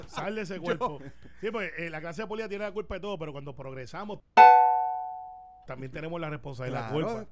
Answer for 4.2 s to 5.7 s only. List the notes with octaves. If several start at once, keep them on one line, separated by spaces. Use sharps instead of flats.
B4 F#5 A5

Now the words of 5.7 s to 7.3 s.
también tenemos la responsabilidad de la Claro, culpa.